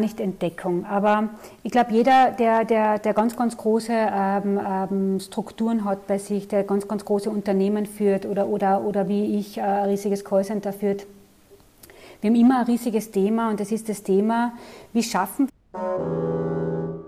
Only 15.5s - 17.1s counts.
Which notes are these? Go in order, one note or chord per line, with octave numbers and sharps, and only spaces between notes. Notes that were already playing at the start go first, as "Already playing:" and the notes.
F#3 G#3
E2 G2 C#3 E3